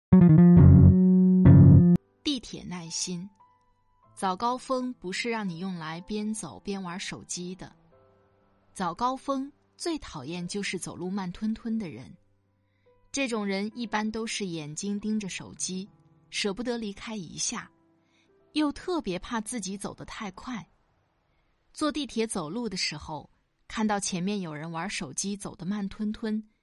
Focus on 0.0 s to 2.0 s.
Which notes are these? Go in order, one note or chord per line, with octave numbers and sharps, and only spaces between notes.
F#3
F3
D#3
F3
F#1 F2 C#3 F#3
G#1 F#2 C#3 F3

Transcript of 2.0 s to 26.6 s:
地铁耐心。早高峰不是让你用来边走边玩手机的。早高峰最讨厌就是走路慢吞吞的人，这种人一般都是眼睛盯着手机，舍不得离开一下，又特别怕自己走得太快。坐地铁走路的时候，看到前面有人玩手机走得慢吞吞，